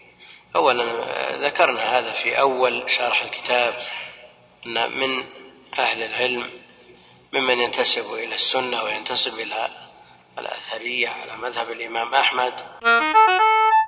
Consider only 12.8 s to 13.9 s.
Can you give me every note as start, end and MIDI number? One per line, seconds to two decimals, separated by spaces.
12.84 12.98 58
13.00 13.09 63
13.14 13.25 69
13.27 13.37 66
13.39 13.70 69
13.71 13.80 81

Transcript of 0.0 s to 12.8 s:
أولا ذكرنا هذا في أول شرح الكتاب أن من أهل العلم ممن ينتسب إلى السنة وينتسب إلى الأثرية على مذهب الإمام أحمد